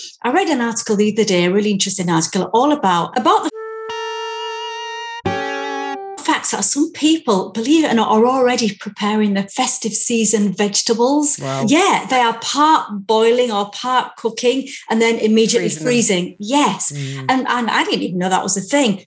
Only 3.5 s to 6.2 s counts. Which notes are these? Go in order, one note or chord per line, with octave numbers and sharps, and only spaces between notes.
A4
A#4
C#4 G4 A4